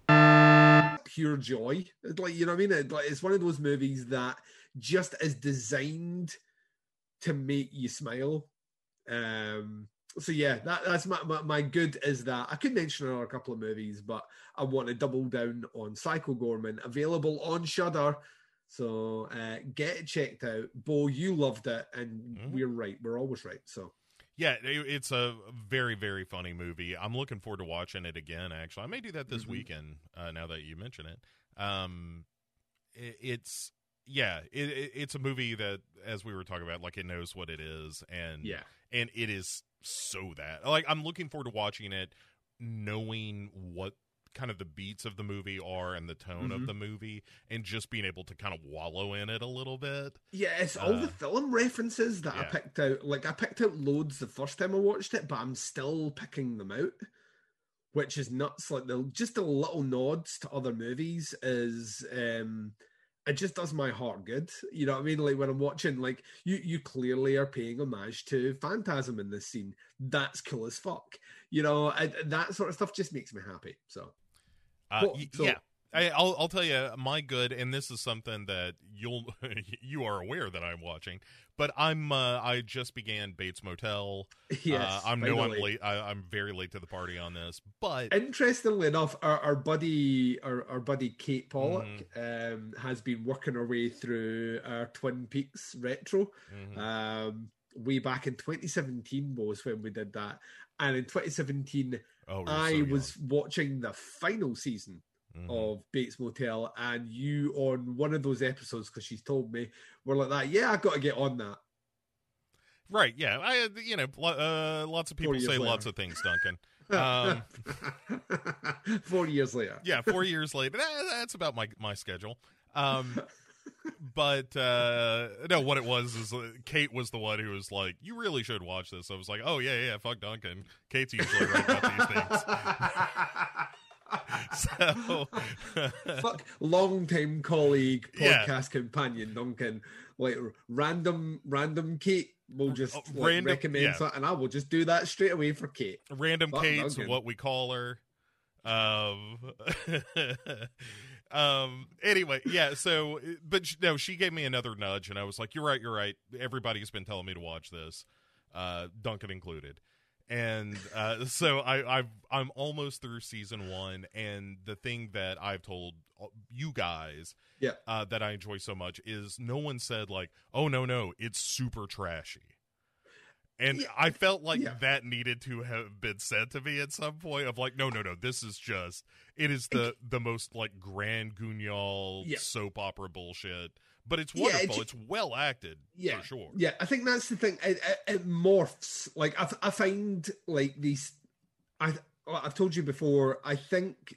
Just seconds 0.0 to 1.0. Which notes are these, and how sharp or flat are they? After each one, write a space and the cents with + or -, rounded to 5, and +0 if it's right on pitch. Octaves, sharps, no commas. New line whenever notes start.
D#3 -45 E5 +40 A5 +0